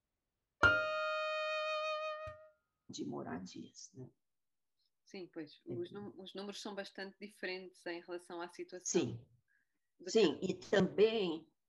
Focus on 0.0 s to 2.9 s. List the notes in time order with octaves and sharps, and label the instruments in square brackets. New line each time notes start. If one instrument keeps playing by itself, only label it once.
[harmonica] D#5 [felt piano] F6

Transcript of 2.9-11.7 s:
de moradias. Né? Sim, pois os, os, números são bastante diferentes em relação à situação. Sim, sim, e também